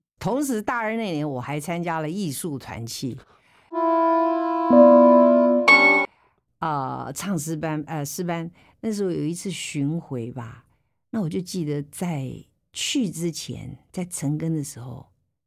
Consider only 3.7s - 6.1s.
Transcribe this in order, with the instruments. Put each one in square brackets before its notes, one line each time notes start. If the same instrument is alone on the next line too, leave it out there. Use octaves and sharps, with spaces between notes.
[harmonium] E4 F4
[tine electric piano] B3 D5
[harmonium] G3 C#4 D4 [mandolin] C#6